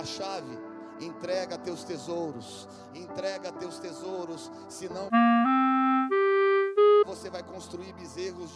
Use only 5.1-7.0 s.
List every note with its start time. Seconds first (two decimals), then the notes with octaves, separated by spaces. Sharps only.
5.12 A#3
5.45 C4
6.11 G4
6.77 G#4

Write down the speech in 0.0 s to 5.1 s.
chave? Entrega teus tesouros, entrega teus tesouros, senão